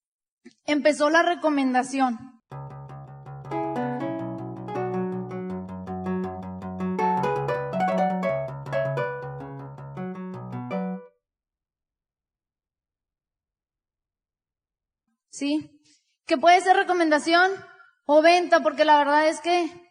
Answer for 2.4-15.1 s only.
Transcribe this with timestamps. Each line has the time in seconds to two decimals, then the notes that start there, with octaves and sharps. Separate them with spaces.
2.52 C#2
2.70 C#2
2.89 C#2
3.08 C#2
3.26 C#2
3.45 C#2
3.51 E4 G#4
3.63 C#2
3.76 B3 D4
3.82 C#3
4.00 B1 C#4 E4
4.19 B1
4.38 B1
4.57 B1
4.68 G#4
4.75 B1 D4 F#4
4.94 F#3
5.12 B1
5.31 F#3
5.50 F#2
5.69 F#2
5.87 F#2
6.06 F#3
6.24 F#2
6.43 F#2
6.62 F#2
6.80 F#3
6.99 F#3 F#4 A4
7.17 C#2
7.23 G#4 B4
7.36 C#2
7.48 B4 D5
7.54 C#2
7.73 F#3 E5
7.80 F#5
7.88 F#3 C#5 E5
7.98 D5 F#5
8.10 F#3
8.23 C#5 E5
8.29 C#2
8.48 C#2
8.66 C#2
8.73 C#5 E5
8.85 C#3
8.97 B4 D5
9.04 C#2
9.22 C#2
9.40 C#3
9.59 C#2
9.78 C#2
9.97 F#3
10.15 F#3
10.34 B1
10.52 B2
10.71 F#3 B4 D5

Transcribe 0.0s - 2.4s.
empezó la recomendación,